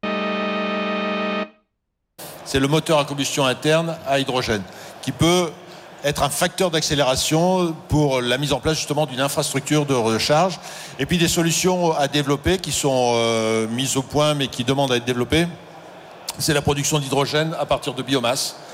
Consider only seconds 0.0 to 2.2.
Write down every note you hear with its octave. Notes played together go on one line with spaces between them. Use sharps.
G3 A3 D#4 D#5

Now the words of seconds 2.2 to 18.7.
c'est le moteur à combustion interne à hydrogène, qui peut être un facteur d'accélération pour la mise en place justement d'une infrastructure de recharge. Et puis des solutions à développer qui sont mises au point, mais qui demandent à être développées c'est la production d'hydrogène à partir de biomasse,